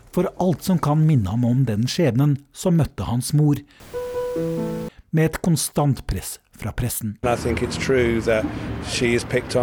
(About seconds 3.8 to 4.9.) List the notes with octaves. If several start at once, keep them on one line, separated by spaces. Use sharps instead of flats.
B4
B4
E3
A3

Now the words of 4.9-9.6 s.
med et konstant press fra pressen.